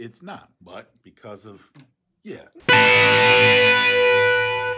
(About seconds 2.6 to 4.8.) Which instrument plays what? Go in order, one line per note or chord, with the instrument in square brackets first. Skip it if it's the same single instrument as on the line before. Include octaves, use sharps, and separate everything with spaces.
[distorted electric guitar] B4 A5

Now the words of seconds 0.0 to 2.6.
it's not but because of yeah